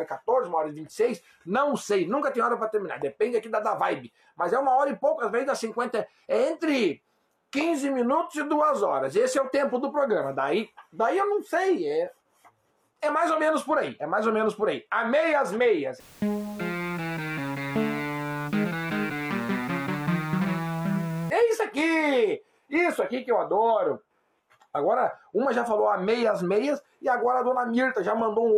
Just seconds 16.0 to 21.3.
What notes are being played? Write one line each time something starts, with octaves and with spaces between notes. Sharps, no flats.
G#3
F3
E3
D#3
C#3
C#3
D3 A3
D#3 G#3
F3
E3
D#3 G#3
D3
A#2 G3
B2 G3
C#3 F3
D3 F#3
D#3 F3
F#3
F3 G3
E3 F#3
G3